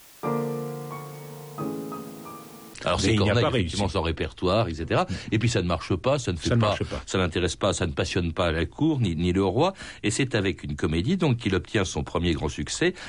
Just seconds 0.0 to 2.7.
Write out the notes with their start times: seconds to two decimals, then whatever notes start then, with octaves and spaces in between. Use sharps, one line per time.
0.23 D3 F3 A#3 D4 D6
0.91 C#6
1.58 A2 E3 G#3 C#4 D#6
1.92 D#6
2.25 D6